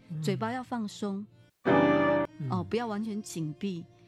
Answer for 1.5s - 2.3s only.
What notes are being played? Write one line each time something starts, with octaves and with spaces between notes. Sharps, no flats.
F#2 C#3 E3 G3 B3 D4 D5